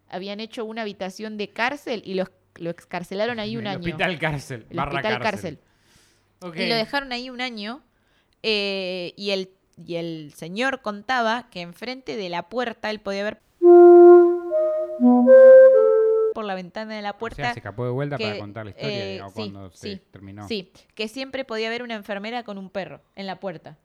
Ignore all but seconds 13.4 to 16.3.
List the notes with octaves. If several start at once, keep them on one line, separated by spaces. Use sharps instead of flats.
F4
D#5
B3
C5
A4